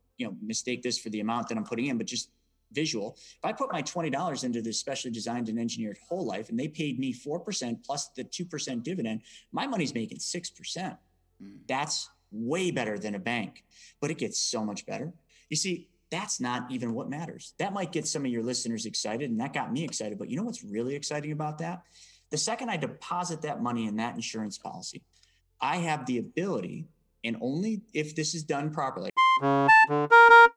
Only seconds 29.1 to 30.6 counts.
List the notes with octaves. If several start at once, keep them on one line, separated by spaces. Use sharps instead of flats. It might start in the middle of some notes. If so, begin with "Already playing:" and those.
C6
C#3
A5
D3
A#4
A#4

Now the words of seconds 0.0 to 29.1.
you know mistake this for the amount that I'm putting in, but just visual. If I put my $20 into this specially designed and engineered whole life and they paid me 4% plus the 2% dividend, my money's making 6%. Mm. That's way better than a bank, but it gets so much better. You see, that's not even what matters. That might get some of your listeners excited, and that got me excited. But you know what's really exciting about that? The second I deposit that money in that insurance policy, I have the ability, and only if this is done properly.